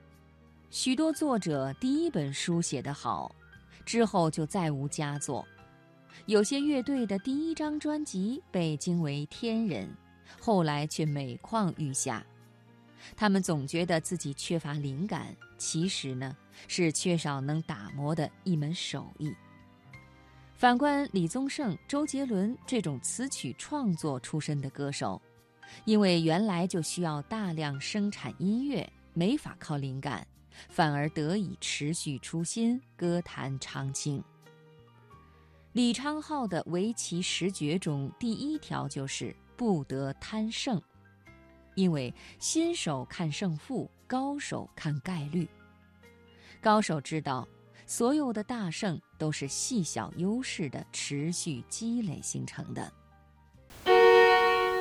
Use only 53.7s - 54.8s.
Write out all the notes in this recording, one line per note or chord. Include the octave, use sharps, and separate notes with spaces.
F#4 A#4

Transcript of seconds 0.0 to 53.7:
许多作者第一本书写得好，之后就再无佳作；有些乐队的第一张专辑被惊为天人，后来却每况愈下。他们总觉得自己缺乏灵感，其实呢是缺少能打磨的一门手艺。反观李宗盛、周杰伦这种词曲创作出身的歌手，因为原来就需要大量生产音乐，没法靠灵感，反而得以持续出新，歌坛常青。李昌镐的围棋十诀中，第一条就是不得贪胜。因为新手看胜负，高手看概率。高手知道，所有的大胜都是细小优势的持续积累形成的。